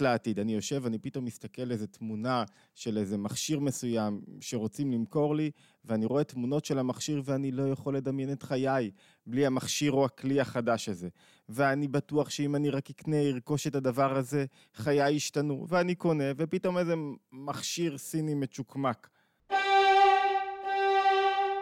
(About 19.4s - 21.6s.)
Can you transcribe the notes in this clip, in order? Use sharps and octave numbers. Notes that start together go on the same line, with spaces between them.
G4
G4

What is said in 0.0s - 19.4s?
לעתיד, אני יושב, אני פתאום מסתכל איזה תמונה של איזה מכשיר מסוים שרוצים למכור לי, ואני רואה תמונות של המכשיר ואני לא יכול לדמיין את חיי בלי המכשיר או הכלי החדש הזה. ואני בטוח שאם אני רק אקנה, ארכוש את הדבר הזה, חיי ישתנו, ואני קונה, ופתאום איזה מכשיר סיני מצ'וקמק.